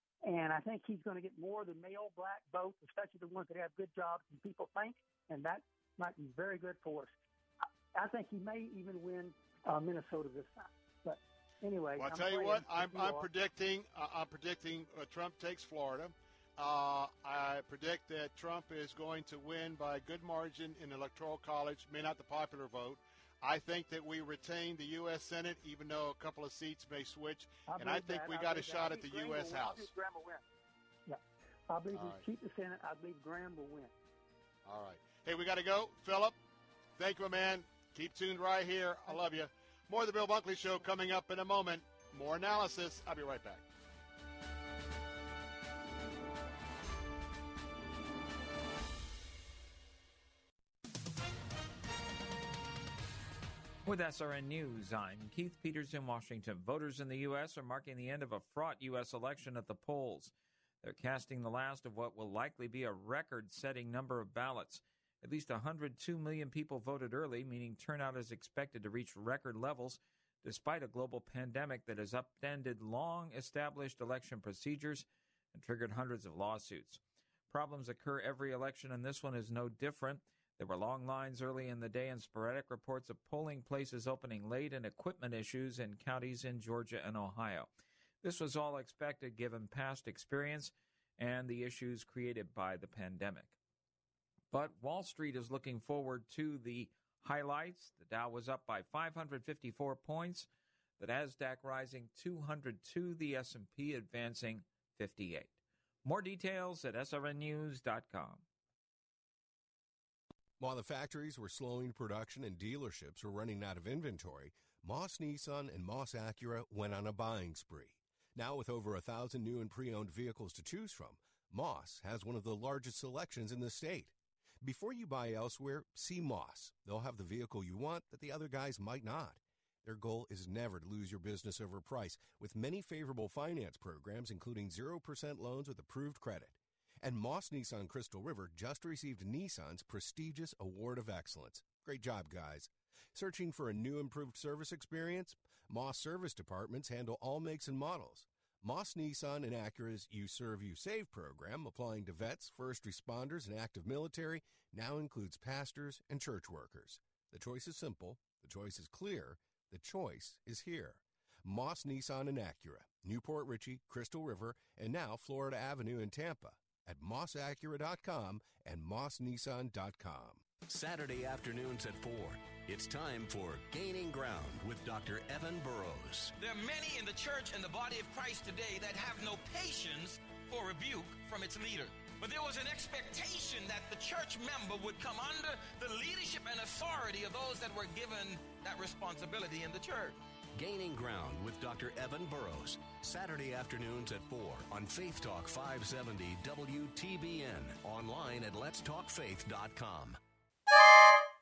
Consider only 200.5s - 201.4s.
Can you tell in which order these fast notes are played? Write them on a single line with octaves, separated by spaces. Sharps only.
G#5 D5 D#5 C6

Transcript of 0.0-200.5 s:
And I think he's going to get more of the male black vote, especially the ones that have good jobs and people think, and that might be very good for us. I, I think he may even win uh, Minnesota this time. But anyway, Well, I'll I'm tell you what. I'm- I'm, predicting. Uh, I'm predicting uh, Trump takes Florida. Uh, I predict that Trump is going to win by a good margin in the electoral college. May not the popular vote. I think that we retain the U.S. Senate, even though a couple of seats may switch. I and I think that. we got a that. shot at the Graham U.S. will win. I House. believe Graham will win. Yeah, I believe All we right. keep the Senate. I believe Graham will win. All right. Hey, we got to go. Philip, thank you, man. Keep tuned right here. I love you. More of the Bill Bunkley Show coming up in a moment. More analysis. I'll be right back. With SRN News, I'm Keith Peters in Washington. Voters in the U.S. are marking the end of a fraught U.S. election at the polls. They're casting the last of what will likely be a record setting number of ballots. At least 102 million people voted early, meaning turnout is expected to reach record levels despite a global pandemic that has upended long established election procedures and triggered hundreds of lawsuits. Problems occur every election, and this one is no different. There were long lines early in the day and sporadic reports of polling places opening late and equipment issues in counties in Georgia and Ohio. This was all expected given past experience and the issues created by the pandemic. But Wall Street is looking forward to the highlights. The Dow was up by 554 points, the Nasdaq rising 202, the S&P advancing 58. More details at srnnews.com. While the factories were slowing production and dealerships were running out of inventory, Moss Nissan and Moss Acura went on a buying spree. Now, with over a thousand new and pre owned vehicles to choose from, Moss has one of the largest selections in the state. Before you buy elsewhere, see Moss. They'll have the vehicle you want that the other guys might not. Their goal is never to lose your business over price, with many favorable finance programs, including 0% loans with approved credit. And Moss Nissan Crystal River just received Nissan's prestigious Award of Excellence. Great job, guys. Searching for a new improved service experience? Moss service departments handle all makes and models. Moss Nissan and Acura's You Serve, You Save program, applying to vets, first responders, and active military, now includes pastors and church workers. The choice is simple, the choice is clear, the choice is here. Moss Nissan and Acura, New Port Richey, Crystal River, and now Florida Avenue in Tampa at mossacura.com and mossnissan.com. Saturday afternoons at 4. It's time for Gaining Ground with Dr. Evan Burrows. There are many in the church and the body of Christ today that have no patience for rebuke from its leader. But there was an expectation that the church member would come under the leadership and authority of those that were given that responsibility in the church. Gaining Ground with Dr. Evan Burrows. Saturday afternoons at 4 on Faith Talk 570 WTBN. Online at letstalkfaith.com.